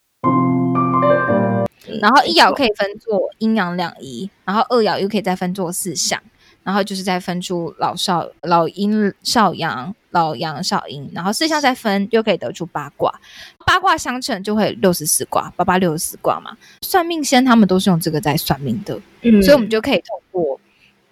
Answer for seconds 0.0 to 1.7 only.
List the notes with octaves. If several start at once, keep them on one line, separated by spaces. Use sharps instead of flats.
C3 F3 C6
D6
C6
D5
C5
A#2 G3 D5